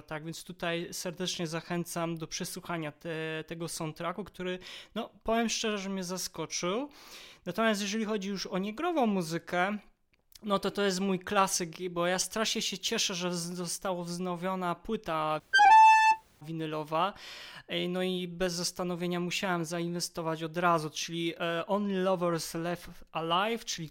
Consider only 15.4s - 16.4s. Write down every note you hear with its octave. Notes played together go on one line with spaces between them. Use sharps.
G6
G#5
G5
A5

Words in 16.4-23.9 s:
winylowa. No i bez zastanowienia musiałem zainwestować od razu, czyli e, Only Lovers Left Alive, czyli